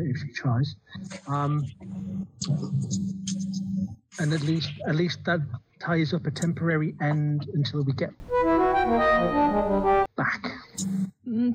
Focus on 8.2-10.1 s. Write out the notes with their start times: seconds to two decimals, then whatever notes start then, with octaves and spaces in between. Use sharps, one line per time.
8.31 B4
8.43 E4
8.56 F#4
8.73 G5
8.85 A#3
8.98 D#5
9.16 F3
9.31 D4
9.47 G#3
9.64 G3
9.82 G4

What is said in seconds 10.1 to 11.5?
back. Mm,